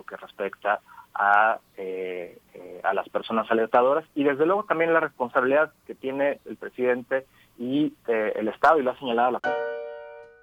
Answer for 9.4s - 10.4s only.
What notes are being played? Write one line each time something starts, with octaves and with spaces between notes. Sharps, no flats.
A#4 D5 F#5 F#6